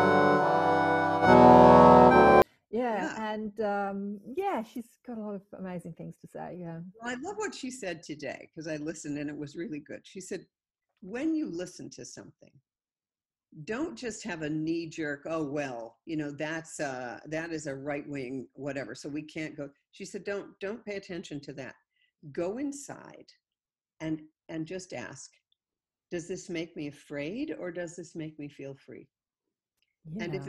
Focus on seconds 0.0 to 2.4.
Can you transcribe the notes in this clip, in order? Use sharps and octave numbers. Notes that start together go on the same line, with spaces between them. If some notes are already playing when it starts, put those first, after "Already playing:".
Already playing: G2 D3 F#3 F#5
G2 E3 G3
E2 B2 F#3
D2 D3 F#3 G5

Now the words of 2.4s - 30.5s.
Yeah, yeah. and um, yeah, she's got a lot of amazing things to say. Yeah. Well, I love what she said today because I listened and it was really good. She said, when you listen to something, don't just have a knee jerk, oh well, you know, that's uh that is a right wing whatever. So we can't go. She said, don't don't pay attention to that. Go inside and and just ask, does this make me afraid or does this make me feel free? Yeah. And if